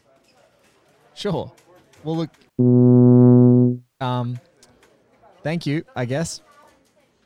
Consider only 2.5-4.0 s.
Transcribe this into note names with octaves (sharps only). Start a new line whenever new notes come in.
B2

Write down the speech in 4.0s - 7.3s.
Um, thank you. I guess.